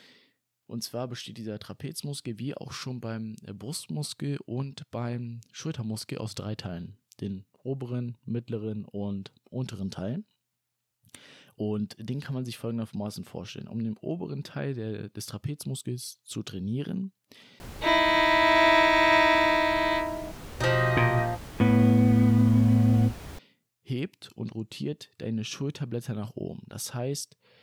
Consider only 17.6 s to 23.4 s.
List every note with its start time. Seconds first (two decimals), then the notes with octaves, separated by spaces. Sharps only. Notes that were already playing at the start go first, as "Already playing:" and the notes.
17.82 D#4 E4
20.60 B2 F3 D#4 G4 D#5
20.97 A#2
21.60 A2 B3